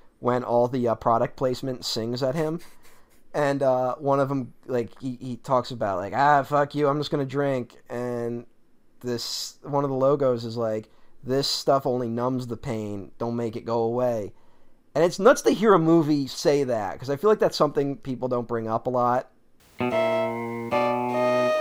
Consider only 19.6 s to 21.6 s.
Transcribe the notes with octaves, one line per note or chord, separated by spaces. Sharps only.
B2
A#2 E5
B2 D5
D#5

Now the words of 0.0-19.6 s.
when all the uh, product placement sings at him. And uh, one of them like he, he talks about like ah fuck you i'm just gonna drink. And this one of the logos is like this stuff only numbs the pain. Don't make it go away. And it's nuts to hear a movie say that because i feel like that's something people don't bring up a lot